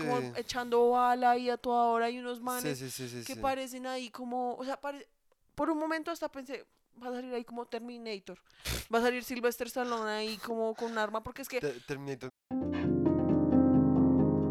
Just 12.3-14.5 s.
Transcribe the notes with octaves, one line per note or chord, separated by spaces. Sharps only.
C4
F2 D4
C3 D#3 G#3 F4
F2 D#4
C4
C3 D#3 G#3 D4
F2 C4
C3 D#3 G#3
F2
C3 D#3 G#3